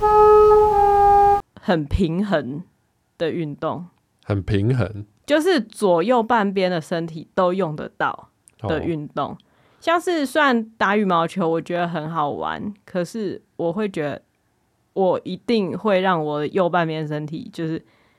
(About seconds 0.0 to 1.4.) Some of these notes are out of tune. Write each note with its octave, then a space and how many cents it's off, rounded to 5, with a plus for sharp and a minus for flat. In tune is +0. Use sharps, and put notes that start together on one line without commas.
G#4 +35
G#4 -45